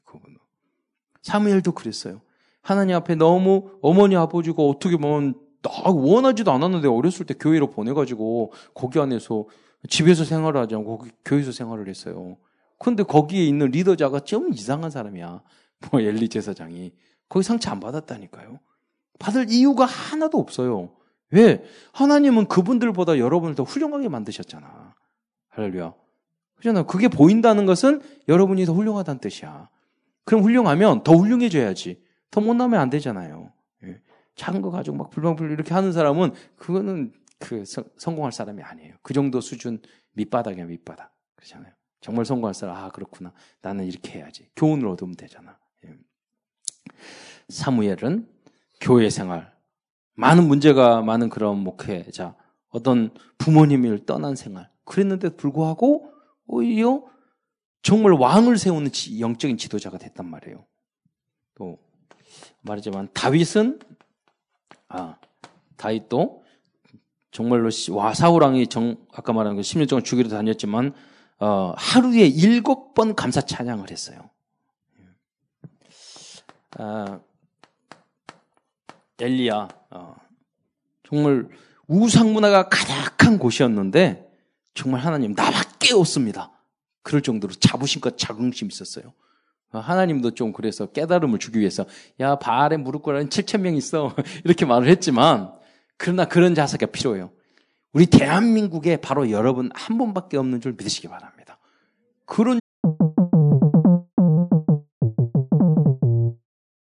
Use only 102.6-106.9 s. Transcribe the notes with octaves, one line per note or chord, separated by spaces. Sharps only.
D#3
D#3
F3
D#3
D3
C3
D3
D#3
F3
F3
D#3
F3
D#3
D3
A2
A#2
C3
D3
F3
D#3
D3
C3
A#2